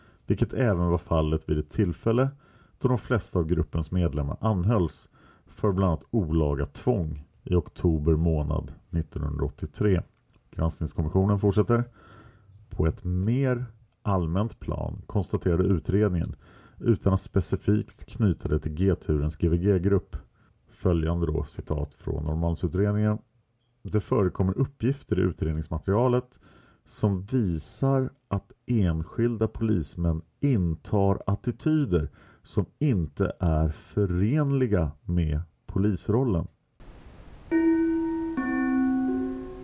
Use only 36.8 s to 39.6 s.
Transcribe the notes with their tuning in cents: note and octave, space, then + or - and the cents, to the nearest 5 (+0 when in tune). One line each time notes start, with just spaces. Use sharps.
E4 -10
C4 +0
F#4 +15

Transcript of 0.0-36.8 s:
vilket även var fallet vid ett tillfälle då de flesta av gruppens medlemmar anhölls för bland annat olaga tvång i oktober månad 1983. Granskningskommissionen fortsätter. På ett mer allmänt plan konstaterade utredningen utan att specifikt knyta det till G-turens GVG-grupp. Följande då citat från Norrmalmsutredningen. Det förekommer uppgifter i utredningsmaterialet som visar att enskilda polismän intar attityder som inte är förenliga med polisrollen.